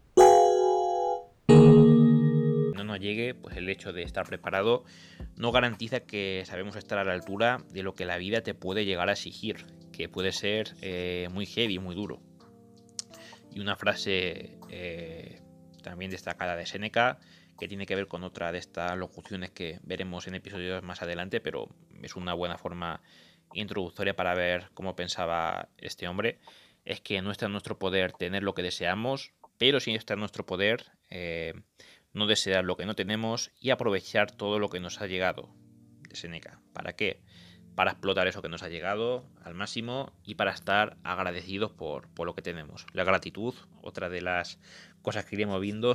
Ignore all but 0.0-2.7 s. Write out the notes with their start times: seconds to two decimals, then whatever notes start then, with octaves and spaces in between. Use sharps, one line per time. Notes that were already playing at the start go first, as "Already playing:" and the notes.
0.17 F#4 G#4 B4 F5 G5 G#5
1.49 D3 D#3 A#3 G#4 A#4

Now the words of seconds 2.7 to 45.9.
no nos llegue, pues el hecho de estar preparado no garantiza que sabemos estar a la altura de lo que la vida te puede llegar a exigir, que puede ser muy heavy, muy duro. Y una frase también destacada de Seneca, que tiene que ver con otra de estas locuciones que veremos en episodios más adelante, pero es una buena forma introductoria para ver cómo pensaba este hombre, es que no está en nuestro poder tener lo que deseamos, pero sí está en nuestro poder eh, no desear lo que no tenemos y aprovechar todo lo que nos ha llegado de Seneca. ¿Para qué? Para explotar eso que nos ha llegado al máximo y para estar agradecidos por, por lo que tenemos. La gratitud, otra de las cosas que iremos viendo,